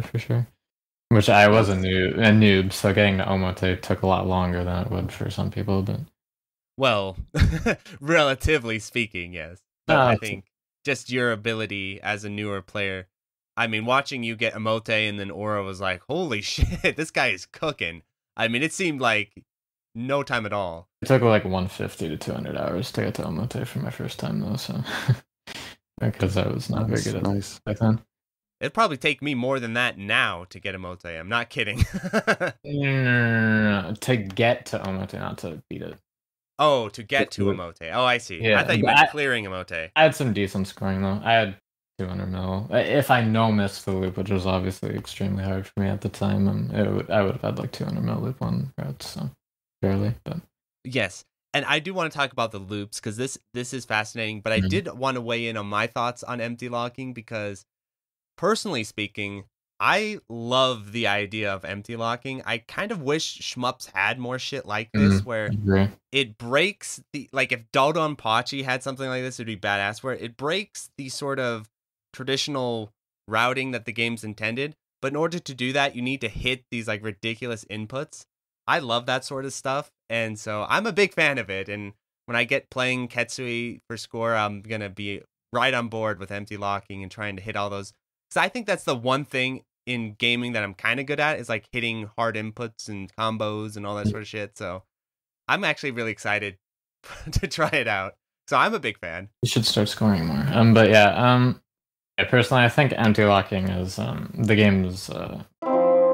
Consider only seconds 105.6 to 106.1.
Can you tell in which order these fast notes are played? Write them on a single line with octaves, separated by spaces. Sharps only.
E4 C4 D#4 F3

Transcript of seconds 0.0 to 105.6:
for sure. Which I was a new a noob, so getting to Omote took a lot longer than it would for some people. But Well, relatively speaking, yes. But Ah, I think just your ability as a newer player. I mean, watching you get Omote and then Ura was like, holy shit, this guy is cooking. I mean, it seemed like no time at all. it took like 150 to 200 hours to get to Omote for my first time though, so because I was not very good at it nice. back then. It'd probably take me more than that now to get Omote. I'm not kidding. No, no, no, no, no, To get to Omote, not to beat it. Oh, to get to Yeah. Omote. Oh, I see. Yeah. I thought you but meant I- clearing Omote. I had some decent scoring though. I had 200 mil. If I no missed the loop, which was obviously extremely hard for me at the time, and it would, I would have had like 200 mil loop on routes, so barely. But Yes. And I do want to talk about the loops because this this is fascinating, but I Mhm. did want to weigh in on my thoughts on empty locking because personally speaking, I love the idea of empty locking. I kind of wish shmups had more shit like this Mhm. where agree. it breaks the like if Dodonpachi had something like this, it'd be badass. Where it breaks the sort of traditional routing that the game's intended, but in order to do that, you need to hit these like ridiculous inputs. I love that sort of stuff, and so I'm a big fan of it. And when I get playing Ketsui for score, I'm gonna be right on board with empty locking and trying to hit all those. Because I think that's the one thing in gaming that I'm kind of good at is like hitting hard inputs and combos and all that sort of shit. So I'm actually really excited to try it out. So I'm a big fan. You should start scoring more. Um, but yeah, um, yeah, personally, I think empty locking is um the game is uh,